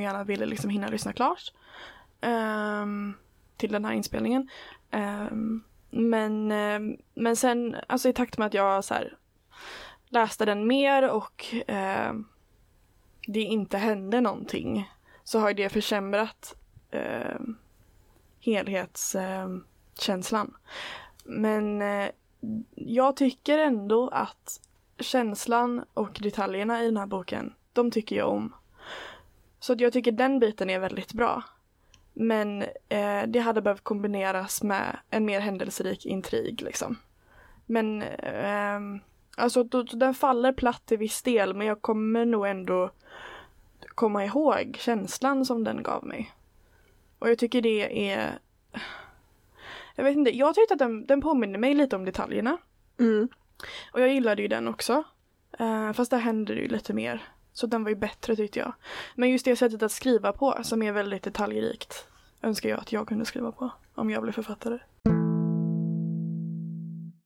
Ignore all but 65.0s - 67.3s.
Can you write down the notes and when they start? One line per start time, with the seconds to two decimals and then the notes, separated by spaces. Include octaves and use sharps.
65.06 E3 A3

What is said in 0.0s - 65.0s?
gärna ville liksom hinna lyssna klart. ehm, till den här inspelningen. Ehm, men, men sen, alltså i takt med att jag så här, läste den mer och det inte hände någonting så har det försämrat eh, helhetskänslan. Men eh, jag tycker ändå att känslan och detaljerna i den här boken, de tycker jag om. Så att jag tycker den biten är väldigt bra. Men eh, det hade behövt kombineras med en mer händelserik intrig liksom. Men eh, alltså då, den faller platt till viss del men jag kommer nog ändå komma ihåg känslan som den gav mig. Och jag tycker det är... Jag vet inte, jag tyckte att den, den påminner mig lite om detaljerna. Mm. Och jag gillade ju den också. Eh, fast där hände det ju lite mer. Så den var ju bättre tyckte jag. Men just det sättet att skriva på som är väldigt detaljrikt önskar jag att jag kunde skriva på om jag blev författare.